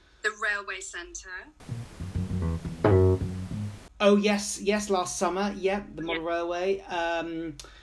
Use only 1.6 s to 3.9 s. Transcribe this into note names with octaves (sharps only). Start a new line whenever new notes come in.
A#2
F#2
F#2
F#2
E2
E2
G#2
F#2
F#2
G#2